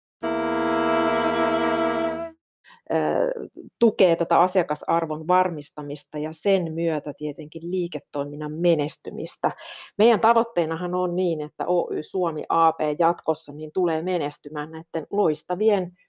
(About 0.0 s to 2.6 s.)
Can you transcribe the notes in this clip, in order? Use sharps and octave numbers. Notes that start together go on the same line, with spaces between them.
E2 A#3 E4